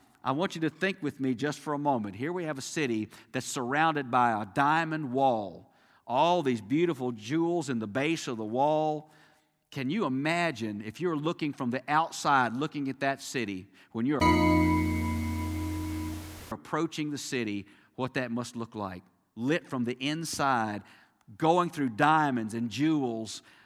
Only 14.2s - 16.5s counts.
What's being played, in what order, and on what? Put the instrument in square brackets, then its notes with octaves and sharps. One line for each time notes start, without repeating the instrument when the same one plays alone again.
[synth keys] F2 A#3 D#4 B5 C7 C#7